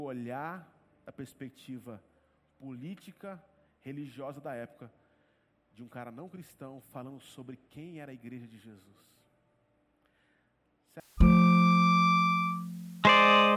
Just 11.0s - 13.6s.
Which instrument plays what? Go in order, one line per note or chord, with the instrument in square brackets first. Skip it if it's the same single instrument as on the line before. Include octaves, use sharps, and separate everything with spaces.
[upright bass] F3 A3 [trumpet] D6
[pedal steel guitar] G#3 C5 D5 [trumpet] D#6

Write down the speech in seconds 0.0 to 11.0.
olhar da perspectiva política religiosa da época, de um cara não cristão falando sobre quem era a igreja de Jesus. Você